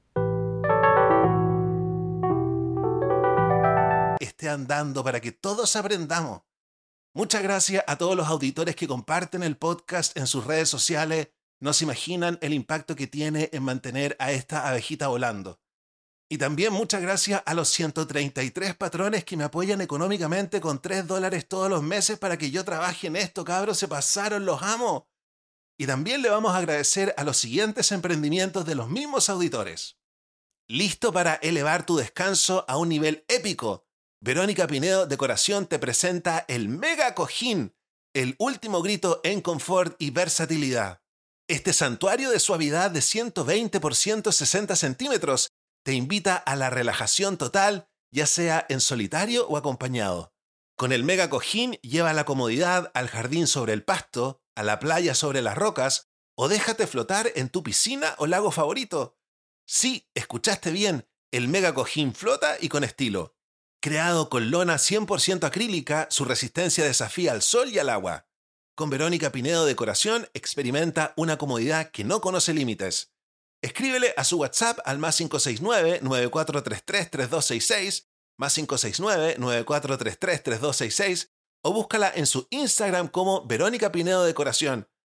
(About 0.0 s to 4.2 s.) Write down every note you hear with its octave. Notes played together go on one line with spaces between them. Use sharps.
A1 A2 E3 G4 B4
D5
A4 C#5
A4 C#5
G4 B4
E4 G4
B1 A2 E3 F#4
F#4
E2 B2 E4 G4
G4
F#4 A4
C#5
G4 B4
G4 B4
B1 A2 E3 G4 B4
D5 F#5
E5 G5
F#5 A5
A5